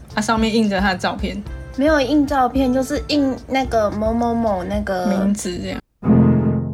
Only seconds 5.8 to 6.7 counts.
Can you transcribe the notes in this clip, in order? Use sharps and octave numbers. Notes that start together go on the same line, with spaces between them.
F2 C3 D#3 G#3 A3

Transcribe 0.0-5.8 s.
它上面印着他的照片。没有印照片，就是印那个某某某那个名字这样。